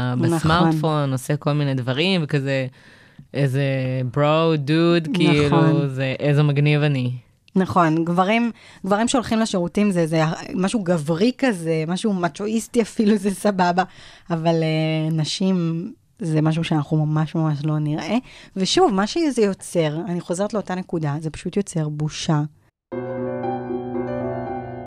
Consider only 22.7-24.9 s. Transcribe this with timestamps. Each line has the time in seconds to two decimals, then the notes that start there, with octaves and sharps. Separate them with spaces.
22.92 B2 C5
23.09 C5
23.18 B2
23.26 D5
23.43 B2 G5
23.69 B2
23.94 B2 C5
24.07 D5
24.20 B2 E5
24.33 F5
24.46 B2 G5
24.63 F5